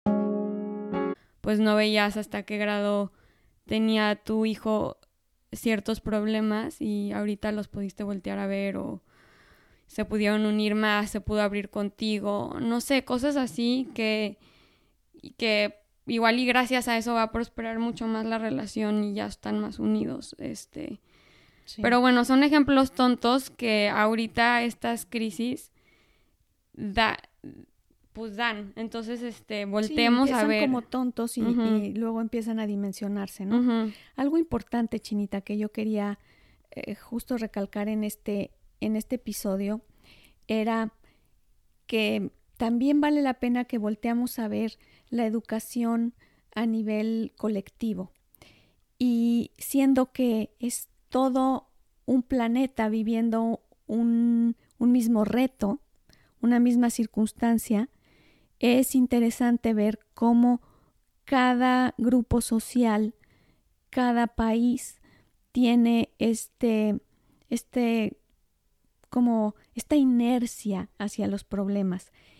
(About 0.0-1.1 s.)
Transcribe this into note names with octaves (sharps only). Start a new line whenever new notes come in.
F#3 G#3 C#4 G#4
F#3 C#4 G#4